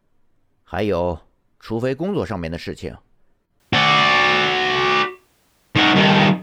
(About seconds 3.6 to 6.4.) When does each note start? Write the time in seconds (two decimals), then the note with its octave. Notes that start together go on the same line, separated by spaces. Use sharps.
3.73 F#4 D5
5.76 D#3 F#4
5.95 G2 D#3